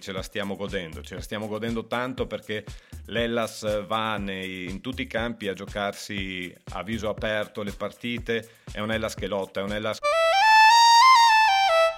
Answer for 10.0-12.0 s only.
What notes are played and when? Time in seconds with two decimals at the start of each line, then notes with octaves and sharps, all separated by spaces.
10.04 D5
10.13 E5
10.33 G5
10.42 A5
10.71 A#5
11.02 C6
11.16 A#5
11.29 A5
11.48 G5
11.69 E5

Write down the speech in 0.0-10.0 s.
ce la stiamo godendo, ce la stiamo godendo tanto perché l'Ellas va nei, in tutti i campi a giocarsi a viso aperto le partite, è un Hellas che lotta, è un Hellas